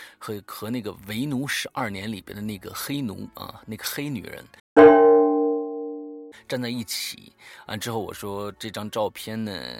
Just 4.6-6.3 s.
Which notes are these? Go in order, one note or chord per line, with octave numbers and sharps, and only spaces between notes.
D4 A#4 C#5 E5 G5 C6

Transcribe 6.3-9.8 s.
站在一起。完之后我说这张照片呢，